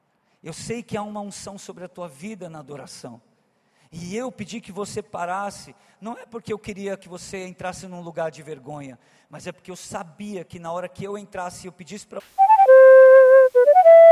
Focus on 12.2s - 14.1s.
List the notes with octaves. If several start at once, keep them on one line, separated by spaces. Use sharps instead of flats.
G5
A5
G5
C5
B4
D5
F#5
E5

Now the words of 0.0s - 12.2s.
Eu sei que há uma unção sobre a tua vida na adoração. E eu pedi que você parasse, não é porque eu queria que você entrasse num lugar de vergonha, mas é porque eu sabia que na hora que eu entrasse e eu pedisse para